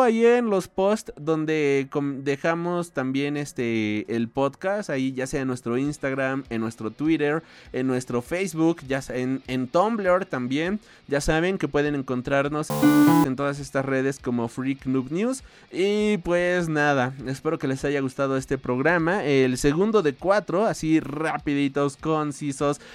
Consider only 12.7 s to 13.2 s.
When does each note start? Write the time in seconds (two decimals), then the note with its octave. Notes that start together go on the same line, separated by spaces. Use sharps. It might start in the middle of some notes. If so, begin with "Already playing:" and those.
Already playing: D2
12.82 D4
13.07 E3